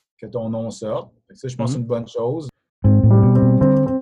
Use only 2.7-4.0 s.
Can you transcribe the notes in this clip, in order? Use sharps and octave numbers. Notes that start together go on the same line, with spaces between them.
G#2 C4
A2
G3
B2
C4
B2
D3 C4
C4